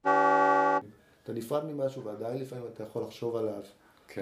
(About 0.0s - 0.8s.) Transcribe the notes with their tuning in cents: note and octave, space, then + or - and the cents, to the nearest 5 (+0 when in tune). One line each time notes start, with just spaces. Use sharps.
E3 +0 C#4 +45 G4 -40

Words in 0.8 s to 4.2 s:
Mm. אתה נפרד ממשהו ועדיין לפעמים אתה יכול לחשוב עליו, כן.